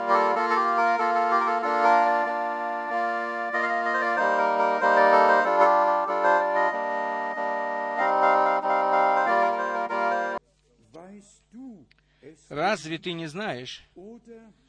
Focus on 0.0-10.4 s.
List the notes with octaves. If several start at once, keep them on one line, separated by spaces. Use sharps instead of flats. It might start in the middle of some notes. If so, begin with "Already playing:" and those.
Already playing: G3 A#3 F4
G4
A4
A#3 F4 A4
A4
G4
A#4
A#3 F4 A4
A4
G4
A#4
A4
A#3 D4 F4 A4
A#4
D5
A#3 D4 F4
A#3 F4
A#3 F4 D#5
F5
D#5
D#5
C5
D5
G3 A#3 D#4 C5
A#4
A#4
G3 A#3 D#4 C5
D5
A4
C5
G3 D4 F4 A4
A4
G4
G4
G3 D4 F4 A4
C5
D5
D#5
G3 A#3 D4
G3 A#3 D4
G3 C4 D#4 F5
F5
F5
G3 C4 D#4
F5
F5
C5
G3 A#3 F4 D5
A#4
A#4
C5
A#4
G3 A#3 F4 A#4
C5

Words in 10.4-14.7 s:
weißt du es «Разве ты не знаешь,